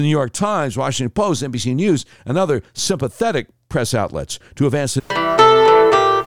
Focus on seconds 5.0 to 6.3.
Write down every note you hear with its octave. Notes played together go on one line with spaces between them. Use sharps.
G3
E3
C3 A4
E3 G3
A#2 G4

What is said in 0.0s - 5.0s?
New York Times, Washington Post, NBC News, and other sympathetic press outlets to advance the